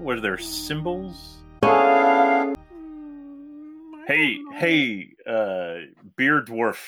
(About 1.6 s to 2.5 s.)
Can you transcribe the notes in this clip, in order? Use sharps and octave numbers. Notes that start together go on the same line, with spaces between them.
B3 C#4 D4 E4 G#4 A4 F5